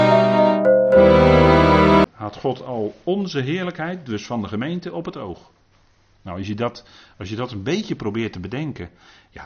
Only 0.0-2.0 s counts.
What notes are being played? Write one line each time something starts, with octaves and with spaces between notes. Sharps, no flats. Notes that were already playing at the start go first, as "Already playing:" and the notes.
Already playing: B2 G3 D#4
E5
D#5
C5
D#2 D#3 G3 B3 E4 C5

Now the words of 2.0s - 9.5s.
had God al onze heerlijkheid, dus van de gemeente, op het oog. Nou, als je dat, als je dat een beetje probeert te bedenken, ja,